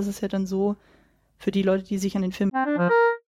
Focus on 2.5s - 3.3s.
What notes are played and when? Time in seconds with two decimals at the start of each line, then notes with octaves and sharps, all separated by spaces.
2.54 C4
2.66 D4
2.78 F3
2.90 A#4